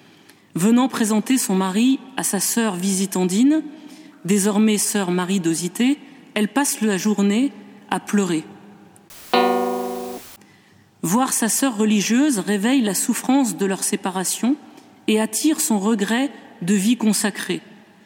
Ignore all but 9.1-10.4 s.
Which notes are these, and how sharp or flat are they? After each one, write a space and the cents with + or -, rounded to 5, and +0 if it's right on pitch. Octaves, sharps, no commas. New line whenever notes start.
G3 -45 B3 -15 F4 +45